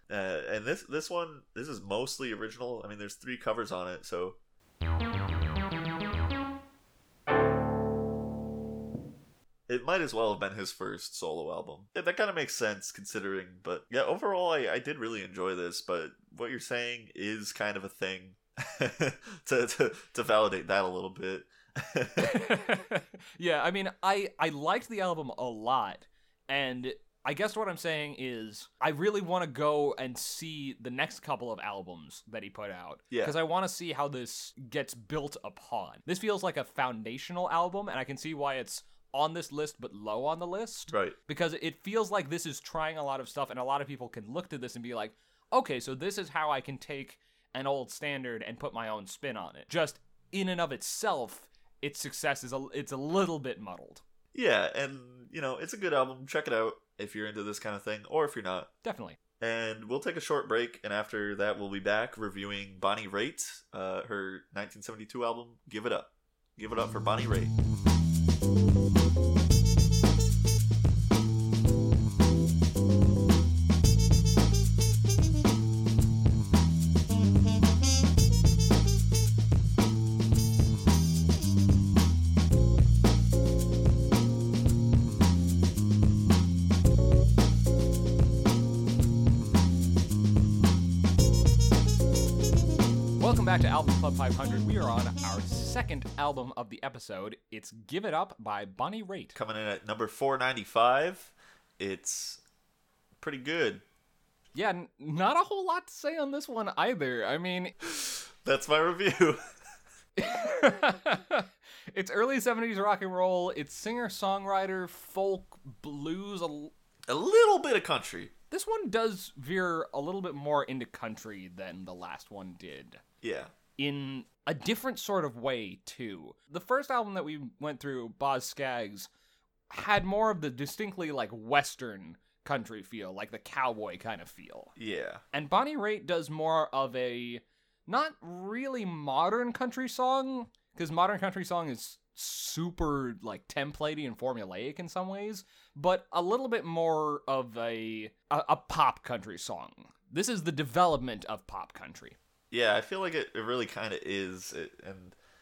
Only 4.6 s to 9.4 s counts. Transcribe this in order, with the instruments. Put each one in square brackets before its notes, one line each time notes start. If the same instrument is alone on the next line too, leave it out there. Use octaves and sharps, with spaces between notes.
[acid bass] E2
A#3
G2
E2
D#2
G3
E3
E3
G#3
E2
C#4
[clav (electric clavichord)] D2 A2 C4 A4 D5 F#5